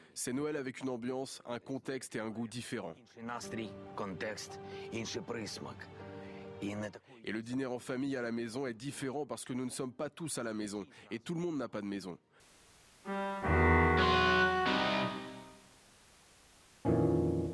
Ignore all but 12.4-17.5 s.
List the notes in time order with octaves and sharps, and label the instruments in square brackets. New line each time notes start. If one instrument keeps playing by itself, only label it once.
[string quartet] G3
[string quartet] E2 D#3 [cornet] F#4
[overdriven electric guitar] F#3 C6 [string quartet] F#6
[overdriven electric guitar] C3 G3 [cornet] D#4
[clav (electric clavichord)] F2 A#2 D#3 E3 C#4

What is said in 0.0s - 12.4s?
C'est Noël avec une ambiance, un contexte et un goût différents. Et le dîner en famille à la maison est différent parce que nous ne sommes pas tous à la maison et tout le monde n'a pas de maison.